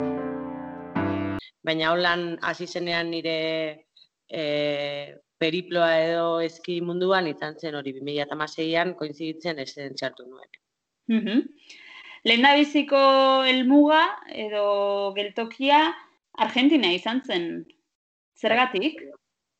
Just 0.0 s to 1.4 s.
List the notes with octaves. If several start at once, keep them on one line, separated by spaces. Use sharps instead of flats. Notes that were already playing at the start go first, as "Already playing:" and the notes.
Already playing: F2 D3 D4
C4
G2 E3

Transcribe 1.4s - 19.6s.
baina holan hasi zenean nire eh, periploa edo eski munduan izan zen hori 2006an koinziditzen esen txartu nuen. Mhm. Lehendabiziko helmuga edo geltokia Argentina izan zen. Zergatik?